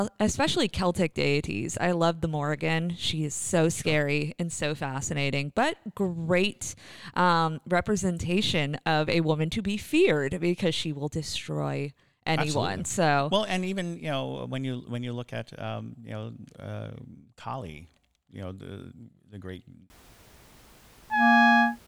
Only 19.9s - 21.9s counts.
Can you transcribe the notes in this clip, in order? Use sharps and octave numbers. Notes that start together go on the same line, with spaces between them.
A#3 G#5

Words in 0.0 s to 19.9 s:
especially Celtic deities. I love the Morrigan. She is so scary and so fascinating, but great um, representation of a woman to be feared because she will destroy anyone. Absolutely. So Well, and even you know when you when you look at um, you know uh, Kali, you know the the great